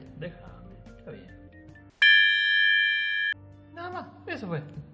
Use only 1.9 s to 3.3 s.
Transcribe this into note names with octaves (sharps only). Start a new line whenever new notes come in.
G#6 A6 D7 G7